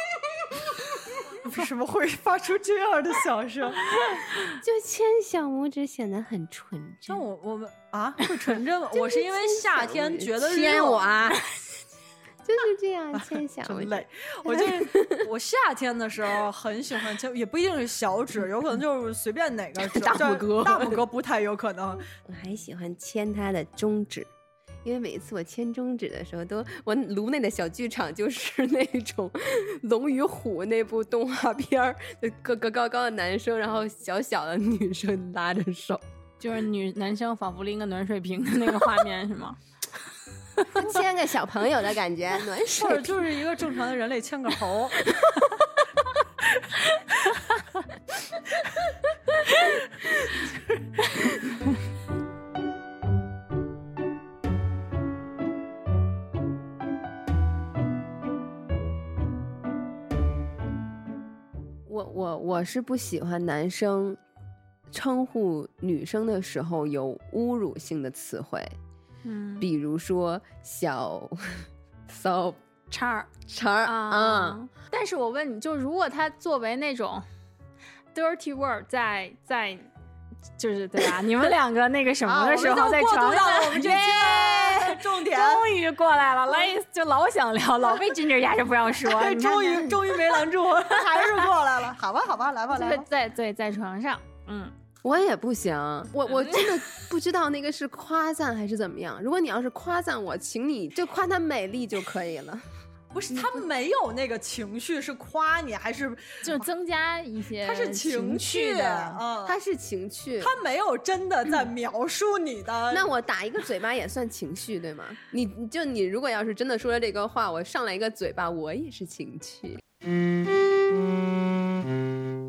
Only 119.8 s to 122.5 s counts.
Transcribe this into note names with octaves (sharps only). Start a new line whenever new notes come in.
F3
G4
F#3
C3